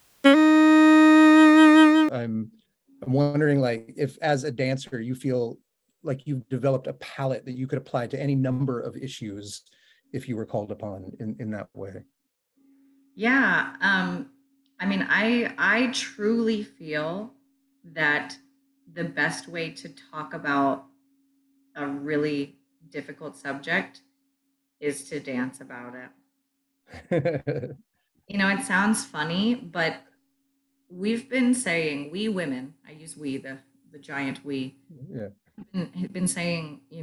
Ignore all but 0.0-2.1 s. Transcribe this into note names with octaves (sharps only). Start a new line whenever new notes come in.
C#4
D#4